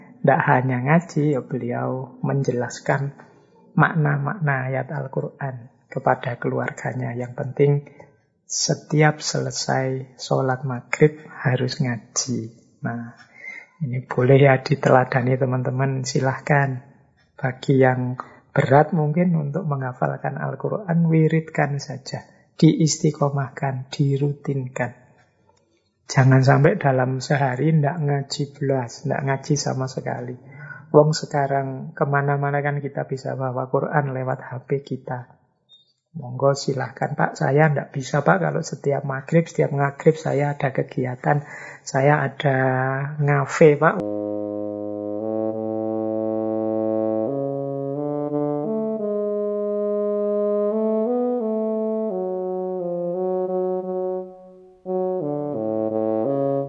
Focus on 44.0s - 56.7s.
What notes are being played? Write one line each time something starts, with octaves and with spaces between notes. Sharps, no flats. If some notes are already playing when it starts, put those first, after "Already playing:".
Already playing: G#2
A2
A2
C#3
D3
D3
A3
G#3
A3
B3
A3
F#3
F3
F#3
F#3
F#3
F#3
D3
A2
A2
C#3